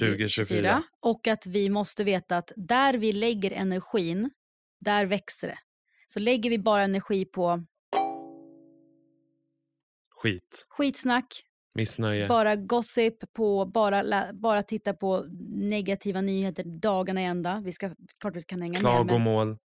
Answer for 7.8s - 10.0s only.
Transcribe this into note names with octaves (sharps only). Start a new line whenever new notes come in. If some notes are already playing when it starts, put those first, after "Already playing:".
C#3 E3 G5